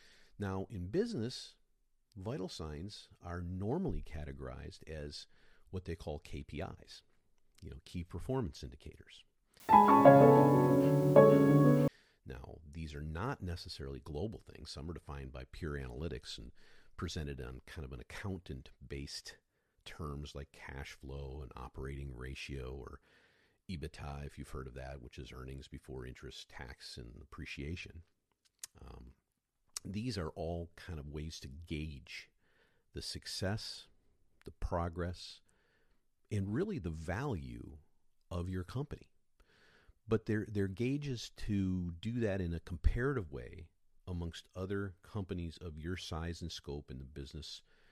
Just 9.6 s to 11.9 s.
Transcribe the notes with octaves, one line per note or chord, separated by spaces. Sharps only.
A5
G#3 G#5 B5
C#4 A5 C#6
C#3 C#5 F5
B3 A4 C#5
D4
F#3
C#4
D3
F#3
G#3 A4 C#5
C#4
D3
B3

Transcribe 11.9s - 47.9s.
Now, these are not necessarily global things. Some are defined by pure analytics and presented on kind of an accountant based terms like cash flow and operating ratio or EBITDA, if you've heard of that, which is earnings before interest, tax, and appreciation. Um, these are all kind of ways to gauge the success, the progress, and really the value of your company. but they're they're gauges to do that in a comparative way amongst other companies of your size and scope in the business